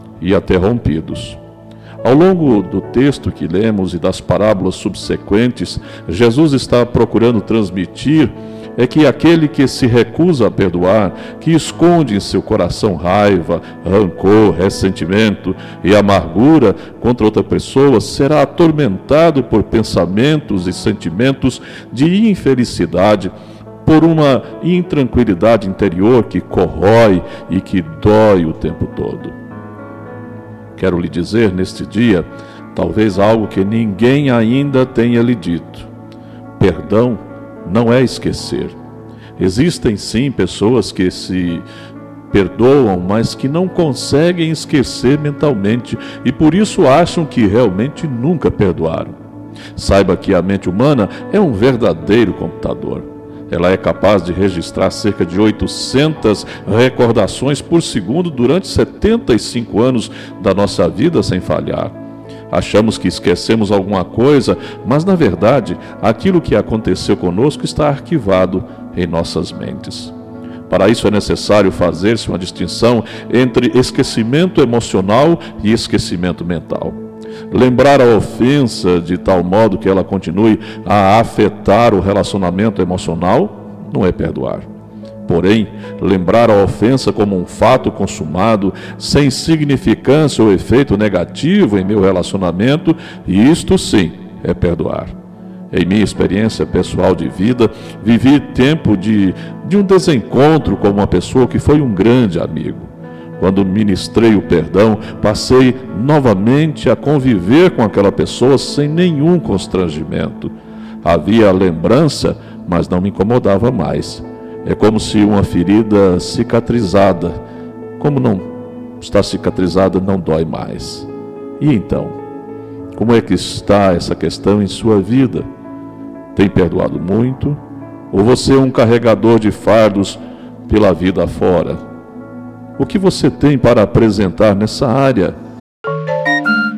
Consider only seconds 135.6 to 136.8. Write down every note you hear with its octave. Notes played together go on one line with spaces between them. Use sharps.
D#3 A4
C5 D5 A5
D4 F5 A#6
G#3 A3 F6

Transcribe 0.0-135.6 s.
e até rompidos. Ao longo do texto que lemos e das parábolas subsequentes, Jesus está procurando transmitir é que aquele que se recusa a perdoar, que esconde em seu coração raiva, rancor, ressentimento e amargura contra outra pessoa, será atormentado por pensamentos e sentimentos de infelicidade, por uma intranquilidade interior que corrói e que dói o tempo todo. Quero lhe dizer neste dia, talvez algo que ninguém ainda tenha lhe dito. Perdão não é esquecer. Existem sim pessoas que se perdoam, mas que não conseguem esquecer mentalmente e por isso acham que realmente nunca perdoaram. Saiba que a mente humana é um verdadeiro computador. Ela é capaz de registrar cerca de 800 recordações por segundo durante 75 anos da nossa vida sem falhar. Achamos que esquecemos alguma coisa, mas na verdade, aquilo que aconteceu conosco está arquivado em nossas mentes. Para isso é necessário fazer-se uma distinção entre esquecimento emocional e esquecimento mental. Lembrar a ofensa de tal modo que ela continue a afetar o relacionamento emocional não é perdoar. Porém, lembrar a ofensa como um fato consumado, sem significância ou efeito negativo em meu relacionamento, isto sim é perdoar. Em minha experiência pessoal de vida, vivi tempo de, de um desencontro com uma pessoa que foi um grande amigo. Quando ministrei o perdão, passei novamente a conviver com aquela pessoa sem nenhum constrangimento. Havia lembrança, mas não me incomodava mais. É como se uma ferida cicatrizada, como não está cicatrizada, não dói mais. E então, como é que está essa questão em sua vida? Tem perdoado muito? Ou você é um carregador de fardos pela vida fora? O que você tem para apresentar nessa área